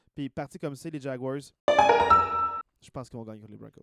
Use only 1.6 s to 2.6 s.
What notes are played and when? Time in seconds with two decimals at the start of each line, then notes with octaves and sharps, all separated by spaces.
1.68 D5
1.79 G#5
1.89 A#4
2.00 A#5
2.10 E6